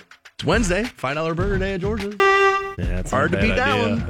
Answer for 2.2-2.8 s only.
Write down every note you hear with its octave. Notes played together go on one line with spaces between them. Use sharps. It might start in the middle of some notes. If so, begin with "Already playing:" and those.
Already playing: G4